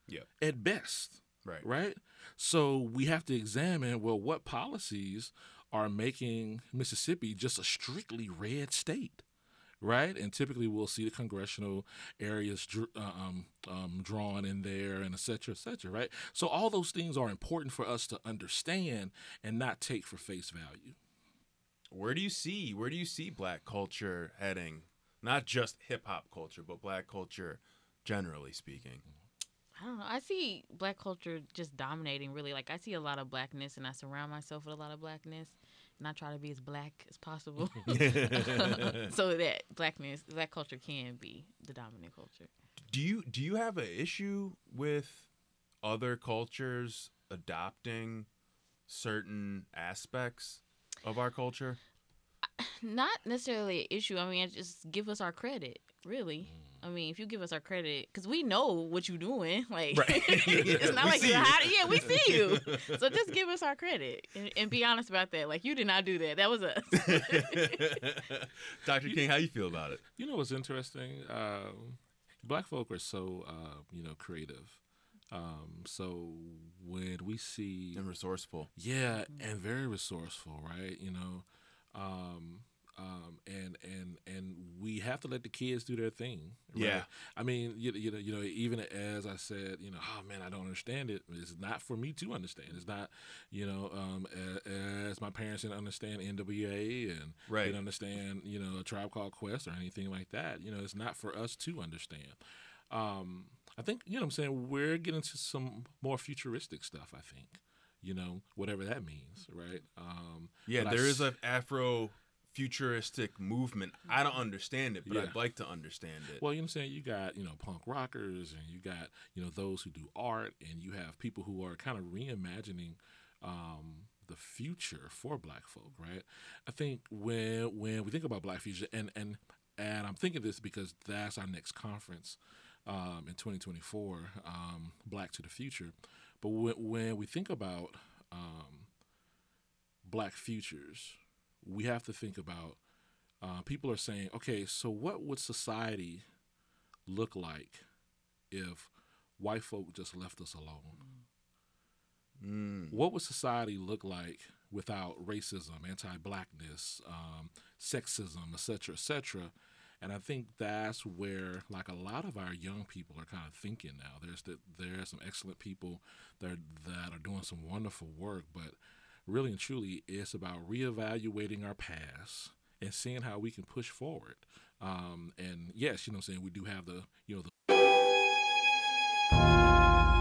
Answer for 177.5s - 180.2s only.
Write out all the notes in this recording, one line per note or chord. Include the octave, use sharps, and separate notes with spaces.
G4 B4 G#5
A1 D#2 F4